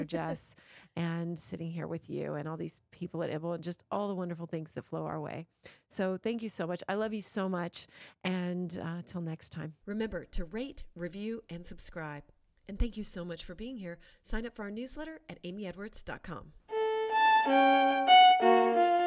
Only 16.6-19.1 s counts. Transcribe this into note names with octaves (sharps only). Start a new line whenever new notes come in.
A4
A5
C#4 G5
F#5
A#3 F#4
F4